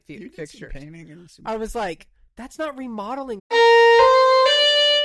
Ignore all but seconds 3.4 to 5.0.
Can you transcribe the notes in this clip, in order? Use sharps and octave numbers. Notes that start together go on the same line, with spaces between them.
A#4
C5
D5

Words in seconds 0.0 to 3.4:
fi- You did some fixtures. painting I was like, that's not remodeling,